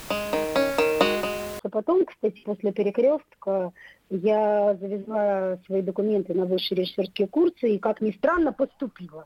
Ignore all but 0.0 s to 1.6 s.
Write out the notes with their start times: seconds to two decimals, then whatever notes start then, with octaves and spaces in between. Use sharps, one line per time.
0.10 G#3
0.33 D#3
0.56 C#4
0.78 D#3
1.01 G#3 F#4
1.23 G#3